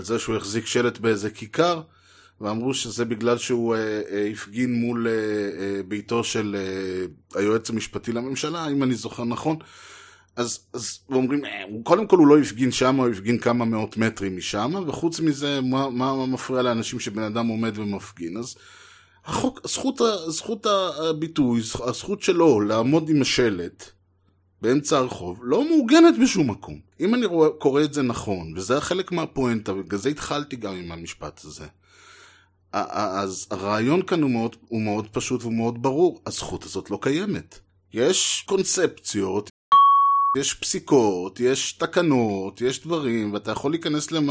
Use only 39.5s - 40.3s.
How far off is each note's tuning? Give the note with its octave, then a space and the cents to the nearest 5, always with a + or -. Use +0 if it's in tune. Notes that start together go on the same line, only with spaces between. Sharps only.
C#6 +15